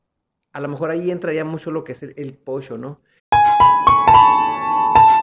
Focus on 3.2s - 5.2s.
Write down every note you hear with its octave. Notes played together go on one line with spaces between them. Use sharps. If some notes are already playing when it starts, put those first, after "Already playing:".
G#5
B5
C#6
A5
B5
A5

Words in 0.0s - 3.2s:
a lo mejor ahí entraría mucho lo que es el, el pollo, ¿no?